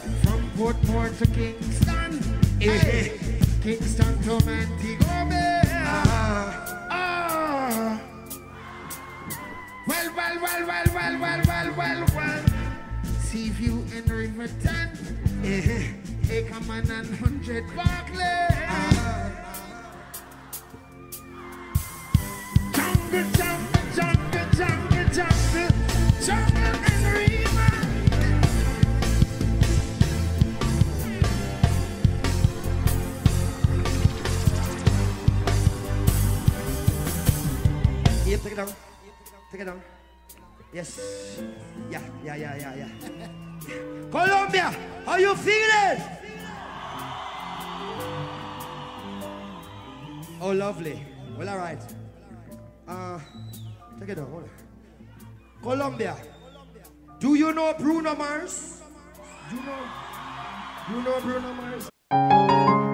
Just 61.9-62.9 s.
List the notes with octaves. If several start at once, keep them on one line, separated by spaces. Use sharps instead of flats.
C#3 G5
G3 G#5
C#3 A#5
G#3 C6